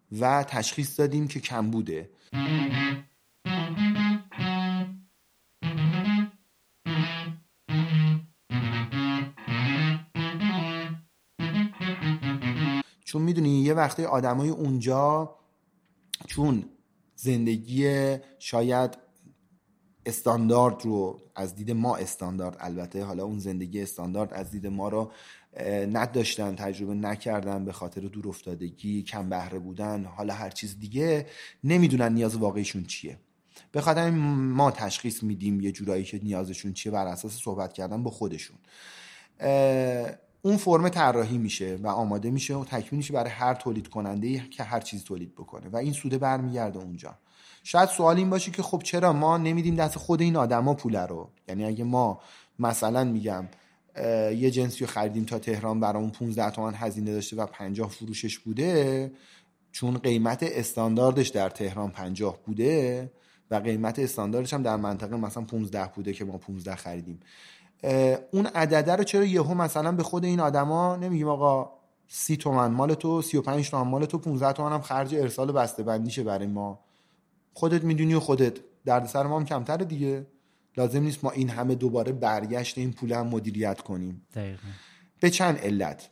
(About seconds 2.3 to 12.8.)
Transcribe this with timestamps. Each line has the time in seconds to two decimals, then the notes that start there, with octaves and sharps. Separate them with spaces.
2.33 C#3
2.46 D#3
2.58 C#3
2.70 B2
2.74 C#3
3.46 F#3
3.57 E3
3.77 G#3
3.95 G#3
4.39 F#3
5.63 E3
5.77 D#3
5.86 E3
5.91 F#3
6.04 G#3
6.87 E3
6.94 D#3
7.00 E3
7.69 D#3
7.79 E3
7.89 D#3
8.51 B2
8.61 A#2
8.72 A#2
8.92 C#3
9.48 A#2
9.57 B2
9.66 C#3
9.75 D#3
10.16 E3
10.40 G#3
10.49 F#3
10.57 E3
11.40 E3
11.54 G#3
11.81 F#3
12.02 D#3
12.22 C#3
12.42 B2
12.56 D#3
12.64 C#3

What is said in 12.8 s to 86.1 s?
چون می‌دونی یه وقتی آدمای اونجا چون زندگی شاید استاندارد رو از دید ما استاندارد البته حالا اون زندگی استاندارد از دید ما رو نداشتن تجربه نکردن به خاطر دور افتادگی کم بهره بودن حالا هر چیز دیگه نمی‌دونن نیاز واقعیشون چیه. به خاطر ما تشخیص میدیم یه جورایی که نیازشون چیه بر اساس صحبت کردن با خودشون. اون فرم طراحی میشه و آماده میشه و تکمیل میشه برای هر تولید کننده که هر چیز تولید بکنه و این سوده برمیگرده اونجا. شاید سوال این باشه که خب چرا ما نمیدیم دست خود این آدما پول رو؟ یعنی اگه ما مثلا میگم یه جنسی رو خریدیم تا تهران برامون 15 تومن هزینه داشته و 50 فروشش بوده چون قیمت استانداردش در تهران 50 بوده و قیمت استانداردش هم در منطقه مثلا 15 بوده که ما 15 خریدیم. اون عدده رو چرا یهو مثلا به خود این آدما نمیگیم آقا سی تومن مال تو سی و پنج تومن مال تو 15 تومن هم خرج ارسال بسته بندیشه برای ما؟ خودت می‌دونی و خودت. دردسر ما هم کمتره دیگه. لازم نیست ما این همه دوباره برگشت این پول هم مدیریت کنیم. دقیقا. به چند علت.